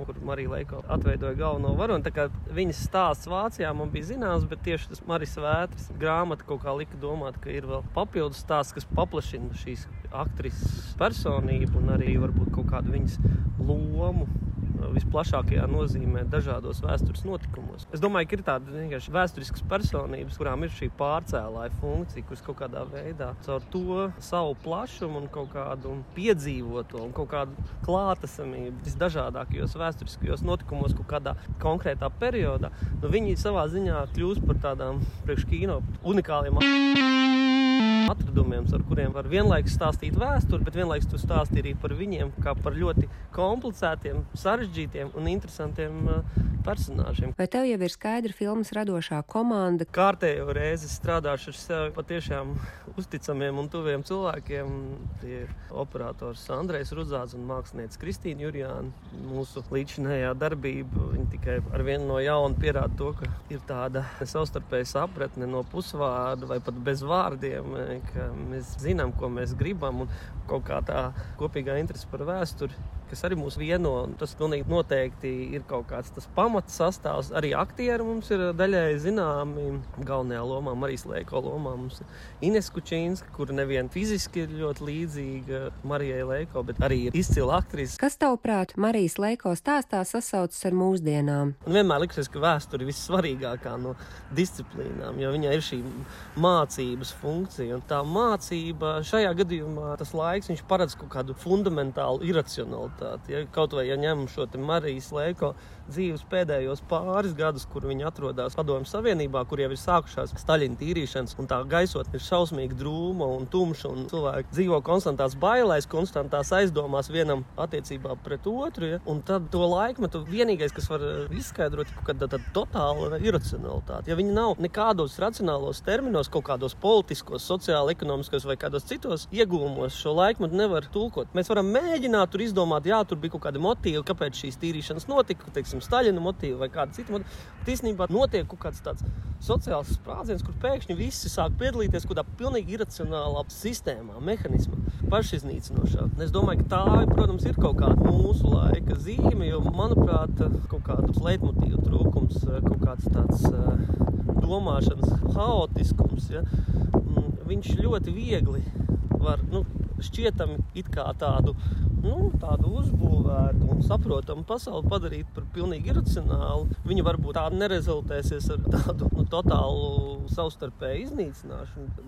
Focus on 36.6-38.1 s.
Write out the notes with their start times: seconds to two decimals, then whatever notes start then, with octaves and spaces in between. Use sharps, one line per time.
36.61 C#4
36.95 C#4
37.00 C4
37.80 A3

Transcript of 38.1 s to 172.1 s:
atradumiem, ar kuriem var vienlaikus stāstīt vēsturi, bet vienlaikus tu stāsti arī par viņiem kā par ļoti komplicētiem, sarežģītiem un interesantiem personāžiem. Vai tev jau ir skaidra filmas radošā komanda? Kārtējo reizi strādāšu ar sevi patiešām uzticamiem un tuviem cilvēkiem. Tie ir operators Andrejs Rudzāts un mākslinieca Kristīna Jurjāna. Mūsu līdzinējā darbība tikai ar vienu no jaunu pierāda to, ka ir tāda savstarpēja sapratne no pusvārda vai pat bez vārdiem, ka mēs zinām, ko mēs gribam un kaut kā tā kopīgā interese par vēsturi kas arī mūs vieno. Tas pilnīgi noteikti ir kaut kāds tas pamats sastāvs. Arī aktieri mums ir daļēji zināmi. Galvenajā lomā, Marijas Lēko lomā mums ir Ines Kučīnska, kur nevien fiziski ir ļoti līdzīga Marijai Lēko, bet arī ir izcila aktrise. Kas tavuprāt Marijas Lēko stāstā sasaucas ar mūsdienām? Un vienmēr liksies, ka vēsture ir vissvarīgākā no disciplīnām, jo viņai ir šī mācības funkcija. Un tā mācība šajā gadījumā tas laiks, viņš paredz kaut kādu fundamentālu iracionalitāti kvalitāti. Ja, kaut vai ja ņemam šo Marijas Lēko dzīves pēdējos pāris gadus, kur viņa atrodas Padomju Savienībā, kur jau ir sākušās Staļina tīrīšanas, un tā gaisotne ir šausmīgi drūma un tumša, un cilvēki dzīvo konstantās bailēs, konstantās aizdomās vienam attiecībā pret otru. Ja, un tad to laikmetu vienīgais, kas var izskaidrot, ir kaut kāda totāla iracionalitāte. Ja viņi nav nekādos racionālos terminos, kaut kādos politiskos, sociāli, ekonomiskos vai kādos citos iegūmos, šo laikmetu nevar tulkot. Mēs varam mēģināt tur izdomāt jā, tur bija kaut kādi motīvi, kāpēc šīs tīrīšanas notika, teiksim, Staļina motīvi vai kāda cita motīva. Īstenībā notiek kaut kāds tāds sociāls sprādziens, kur pēkšņi visi sāk piedalīties kaut kādā pilnīgi iracionālā sistēmā, mehānismā, pašiznīcinošā. Es domāju, ka tā, protams, ir kaut kāda mūsu laika zīme, jo, manuprāt, kaut kāds leitmotīvu trūkums, kaut kāds tāds domāšanas haotiskums, ja, mm, viņš ļoti viegli var nu, šķietami it kā tādu, nu, tādu uzbūvētu un saprotamu pasauli padarīt par pilnīgi iracionālu. Viņa varbūt tāda nerezultēsies ar tādu nu, totālu savstarpēju iznīcināšanu,